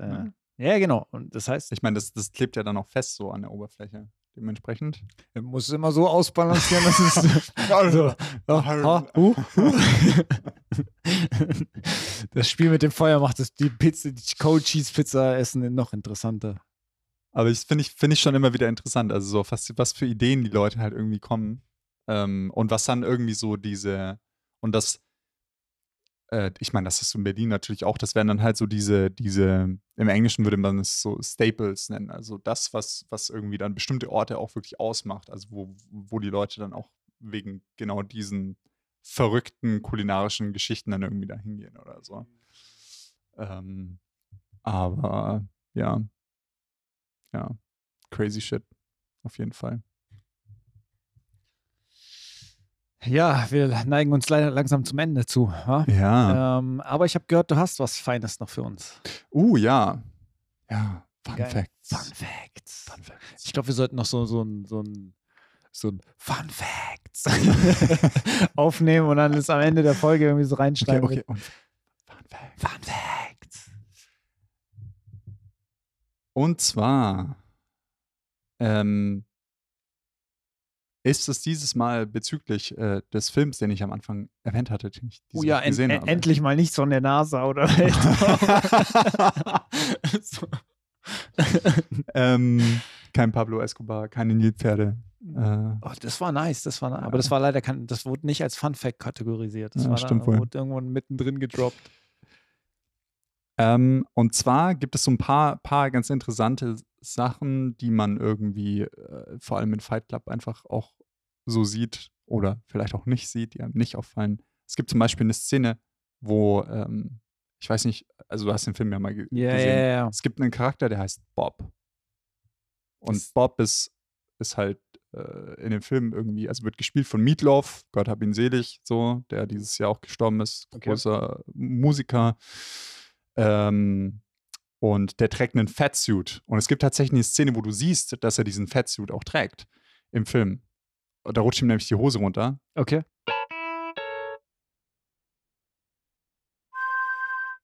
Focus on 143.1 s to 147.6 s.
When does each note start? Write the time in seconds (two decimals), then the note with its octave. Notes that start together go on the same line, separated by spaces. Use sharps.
143.28 A#4 C5 C#5 A5 B5
143.51 E4
143.97 A4 A#4 C#5
146.75 C6 G6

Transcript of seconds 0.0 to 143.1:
Äh. Ja. genau. Und das heißt, Ich meine, das, das klebt ja dann auch fest so an der Oberfläche. Dementsprechend. Er muss immer so ausbalancieren, dass es. also, uh, uh. das Spiel mit dem Feuer macht das, die Pizza, die Cold Cheese Pizza essen noch interessanter. Aber ich finde ich, find ich schon immer wieder interessant. Also, so was, was für Ideen die Leute halt irgendwie kommen. Ähm, und was dann irgendwie so diese. Und das äh, ich meine, das ist in Berlin natürlich auch, das wären dann halt so diese, diese, im Englischen würde man es so Staples nennen, also das, was, was irgendwie dann bestimmte Orte auch wirklich ausmacht, also wo, wo die Leute dann auch wegen genau diesen verrückten kulinarischen Geschichten dann irgendwie da hingehen oder so. Ähm, aber ja, ja, crazy shit, auf jeden Fall. Ja, wir neigen uns leider langsam zum Ende zu. Wa? Ja. Ähm, aber ich habe gehört, du hast was Feines noch für uns. Uh, ja. Ja, Fun Geil. Facts. Fun Facts. Fun Facts. Ich glaube, wir sollten noch so, so ein, so ein, so ein Fun Facts aufnehmen und dann ist am Ende der Folge irgendwie so reinschneiden. Okay, okay. Und Fun Facts. Fun Facts. Und zwar ähm, ist es dieses Mal bezüglich äh, des Films, den ich am Anfang erwähnt hatte, den ich Oh ja, en gesehen en habe. endlich mal nichts von der NASA oder so. ähm, kein Pablo Escobar, keine Nilpferde. Äh, Oh, das war nice, das war nice. Aber das war leider kein, das wurde nicht als Fun Fact kategorisiert. Das Ja, war stimmt da, wohl. wurde irgendwann mittendrin gedroppt. Ähm, und zwar gibt es so ein paar, paar ganz interessante Sachen, die man irgendwie, äh, vor allem in Fight Club, einfach auch so sieht oder vielleicht auch nicht sieht, die einem nicht auffallen. Es gibt zum Beispiel eine Szene, wo, ähm, ich weiß nicht, also du hast den Film ja mal ge Ja, gesehen. ja, ja. Es gibt einen Charakter, der heißt Bob. Und Das- Bob ist, ist halt äh, in dem Film irgendwie, also wird gespielt von Meatloaf, Gott hab ihn selig, so, der dieses Jahr auch gestorben ist, Okay. großer Musiker. Ähm, und der trägt einen Fatsuit. Und es gibt tatsächlich eine Szene, wo du siehst, dass er diesen Fatsuit auch trägt im Film. Und Da rutscht ihm nämlich die Hose runter Okay.